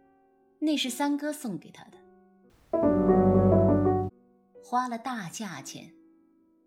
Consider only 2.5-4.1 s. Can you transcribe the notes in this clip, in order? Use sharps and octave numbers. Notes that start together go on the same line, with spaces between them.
E4
G1 G2 F#3 D4
F#4
F#4
E4
D4
F#4